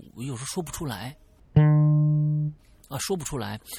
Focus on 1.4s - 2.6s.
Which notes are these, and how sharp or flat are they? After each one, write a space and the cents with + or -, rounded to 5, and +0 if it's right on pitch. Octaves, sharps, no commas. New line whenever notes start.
D3 +45